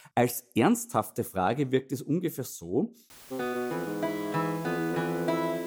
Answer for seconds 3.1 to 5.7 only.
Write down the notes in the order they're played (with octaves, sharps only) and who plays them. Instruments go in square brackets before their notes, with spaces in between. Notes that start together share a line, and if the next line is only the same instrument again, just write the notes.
[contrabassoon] C3
[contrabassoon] B2 [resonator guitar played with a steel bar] B3
[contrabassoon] B2
[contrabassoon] F2 [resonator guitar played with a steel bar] E3
[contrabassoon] G#2
[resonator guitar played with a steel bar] E4
E3
[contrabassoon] F2 [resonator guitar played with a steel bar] B3
[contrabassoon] E2
F2
[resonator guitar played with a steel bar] E3
E4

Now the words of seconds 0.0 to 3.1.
Als ernsthafte Frage wirkt es ungefähr so,